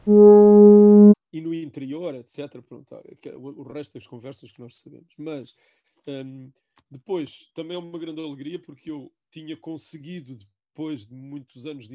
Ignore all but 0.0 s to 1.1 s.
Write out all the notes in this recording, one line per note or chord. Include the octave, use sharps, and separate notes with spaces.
G#3